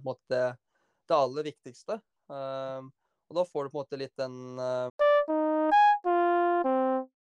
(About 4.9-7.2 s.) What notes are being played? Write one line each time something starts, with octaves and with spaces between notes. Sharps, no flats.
D5
D#4
G#5
F4
C4